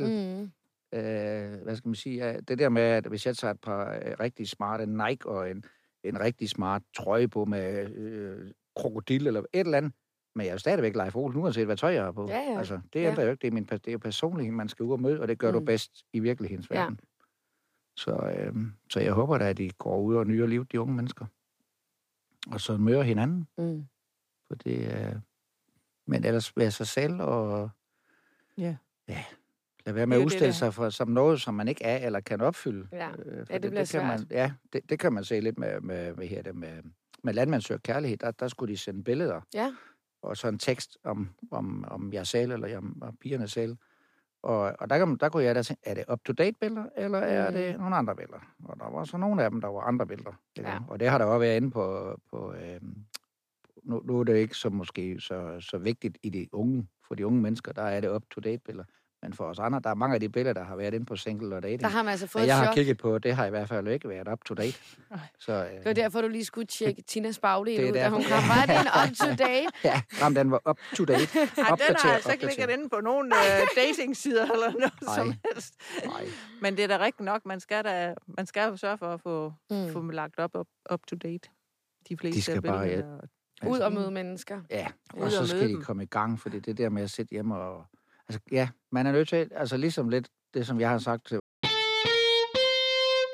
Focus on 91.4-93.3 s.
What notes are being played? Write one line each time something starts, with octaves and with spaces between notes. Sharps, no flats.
A4
A#4
C5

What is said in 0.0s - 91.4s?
Mm. Øh, hvad skal man sige? ja, Det der med, at hvis jeg tager et par øh, rigtig smarte Nike og en, en rigtig smart trøje på med øh, krokodil eller et eller andet, men jeg er jo stadigvæk Leif Olsen, uanset hvad tøj jeg har på. Ja, ja. Altså, det Ja. ændrer jo ikke. Det er, min, det er jo personligheden, man skal ud og møde, og det gør mm. du bedst i virkelighedens Ja. verden. Så, øh, så jeg håber da, at de går ud og nyder livet, de unge mennesker. Og så møder hinanden. Mm. For det er... Men ellers være sig selv og Ja. lade være med Det at det, udstille sig for, som noget, som man ikke er eller kan opfylde. Ja. Øh, Ja, det bliver det kan svært. man, Ja, det, det kan man se lidt med, med, med, her, det med, med landmandsøg kærlighed. Der, der skulle de sende billeder Ja. og så en tekst om, om, om jeg selv eller om, om pigerne selv. Og, og der, kan, der kunne jeg da tænke, er det up-to-date billeder, eller er Mm. det nogle andre billeder? Og der var så nogle af dem, der var andre billeder. Ja. Og det har der også været inde på... på øhm, nu, nu er det ikke så måske så, så vigtigt i de unge, for de unge mennesker, der er det up-to-date billeder. Men for os andre, der er mange af de billeder, der har været inde på single og dating. Der har man altså fået og et jeg har chok. kigget på, det har i hvert fald ikke været up-to-date. Så, øh, Det var derfor, du lige skulle tjekke Tinas bagdel ud, da hun kom. Var det en up-to-date? ja, jamen, den var up-to-date. Ej, den har altså ikke ligget inde på nogen øh, datingsider eller noget Nej. som helst. Nej. Men det er da rigtigt nok, man skal da man skal jo sørge for at få, Mm. mm. få lagt op up, up to date. De fleste De skal bare, billeder. Ud og møde mennesker. Ja, Ud og så og skal de komme i gang, fordi det der med at sidde hjemme og... Altså, ja, man er nødt til, altså ligesom lidt det, som jeg har sagt til